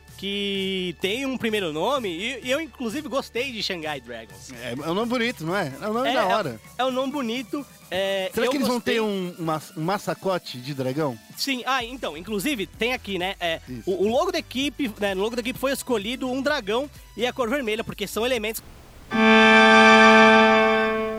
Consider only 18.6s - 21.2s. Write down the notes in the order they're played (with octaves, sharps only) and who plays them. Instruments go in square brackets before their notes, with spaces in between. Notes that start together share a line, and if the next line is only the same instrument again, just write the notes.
[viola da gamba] A3 [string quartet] G5 D6 A6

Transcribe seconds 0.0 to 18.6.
que tem um primeiro nome. E, e eu, inclusive, gostei de Shanghai Dragons. É, é um nome bonito, não é? É um nome é, da hora. É, é um nome bonito. É, Será que eles vão gostei- ter um, mas- um massacote de dragão? Sim, ah, então, inclusive, tem aqui, né? é, o, o logo da equipe, né? No logo da equipe foi escolhido um dragão e a cor vermelha, porque são elementos